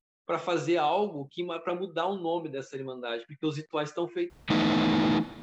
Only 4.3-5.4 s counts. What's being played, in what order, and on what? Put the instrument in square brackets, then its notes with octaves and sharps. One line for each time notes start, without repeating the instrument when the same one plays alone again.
[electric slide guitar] E3 A3 B3 D#4 E4